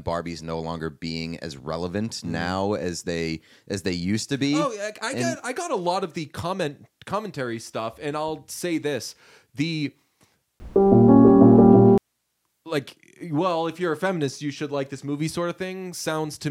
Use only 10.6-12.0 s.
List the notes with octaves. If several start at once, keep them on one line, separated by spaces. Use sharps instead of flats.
G3
A#2
C#4
G3
A#2
G3
A#2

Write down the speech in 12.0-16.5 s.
like well, if you're a feminist, you should like this movie sort of thing sounds to